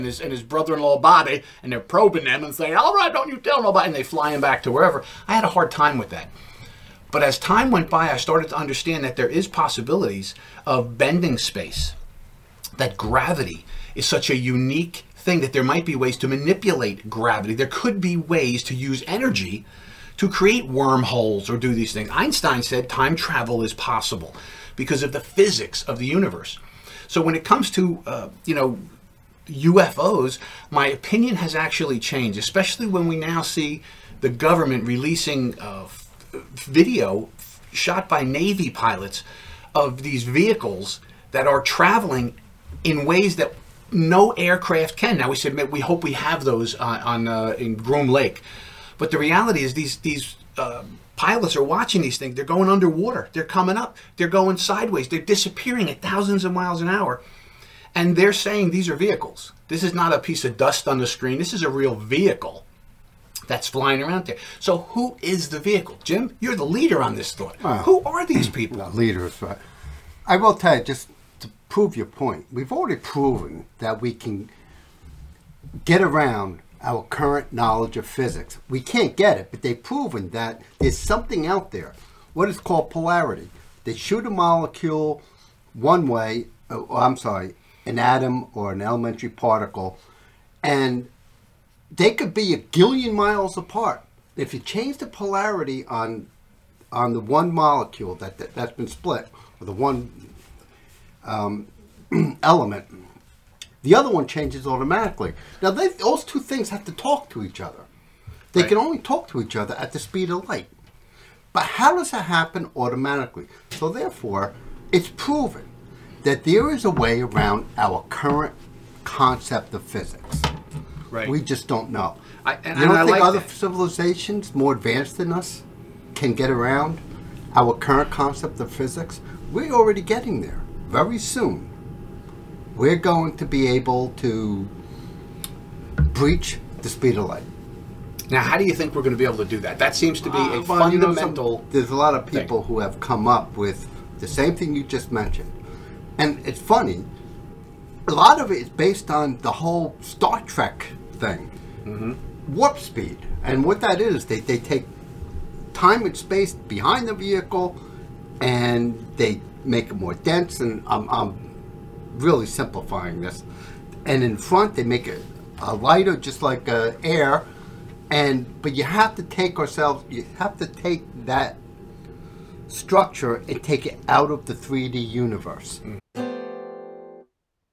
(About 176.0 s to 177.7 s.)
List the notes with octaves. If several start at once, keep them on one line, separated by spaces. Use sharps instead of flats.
F3 A3 B3 G4 C5 D5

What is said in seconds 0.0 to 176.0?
and his, and his brother in law Bobby, and they're probing them and saying, all right, don't you tell nobody, and they fly him back to wherever. I had a hard time with that. But as time went by, I started to understand that there is possibilities of bending space that gravity is such a unique thing that there might be ways to manipulate gravity. There could be ways to use energy to create wormholes or do these things. Einstein said time travel is possible because of the physics of the universe. So when it comes to uh, you know UFOs, my opinion has actually changed, especially when we now see the government releasing uh, video shot by Navy pilots of these vehicles that are traveling in ways that no aircraft can. Now we said we hope we have those uh, on uh, in Groom Lake, but the reality is these these uh, pilots are watching these things. They're going underwater. They're coming up. They're going sideways. They're disappearing at thousands of miles an hour. And they're saying these are vehicles. This is not a piece of dust on the screen. This is a real vehicle that's flying around there. So who is the vehicle? Jim, you're the leader on this thought. who are these people? the leaders, right? I will tell you, just to prove your point, we've already proven that we can get around our current knowledge of physics. We can't get it, but they've proven that there's something out there, what is called polarity. They shoot a molecule one way, oh, I'm sorry, an atom or an elementary particle, and they could be a gillion miles apart. If you change the polarity on on the one molecule that, that that's been split, or the one um, element, the other one changes automatically. Now, they, those two things have to talk to each other. They Right. can only talk to each other at the speed of light. But how does that happen automatically? So, therefore, it's proven that there is a way around our current concept of physics. Right. We just don't know. I- and- you don't and I think like other that. civilizations more advanced than us can get around our current concept of physics? We're already getting there. Very soon, we're going to be able to breach the speed of light. Now, how do you think we're going to be able to do that? That seems to be Uh, a well, you know, some- fundamental. there's a lot of thing. people who have come up with the same thing you just mentioned, and it's funny. A lot of it is based on the whole Star Trek thing, Mm-hmm. warp speed, and what that is, they they take time and space behind the vehicle, and they make it more dense. And I'm, I'm really simplifying this. And in front, they make it a lighter, just like uh, air. And but you have to take ourselves. You have to take that structure and take it out of the 3D universe.